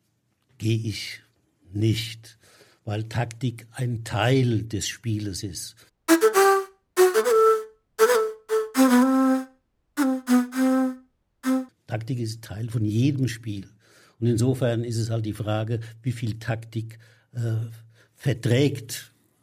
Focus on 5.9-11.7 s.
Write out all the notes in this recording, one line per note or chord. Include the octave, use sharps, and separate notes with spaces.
E4
A4
G4
F#4
A4
B4
A4
A4
B4
A4
A4
C4
B3
C4
D4
C4
B3
C4
C4